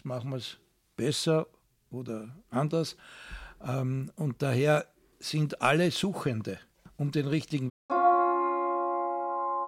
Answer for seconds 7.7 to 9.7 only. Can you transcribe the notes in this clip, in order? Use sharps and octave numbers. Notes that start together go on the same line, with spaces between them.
C#4 F4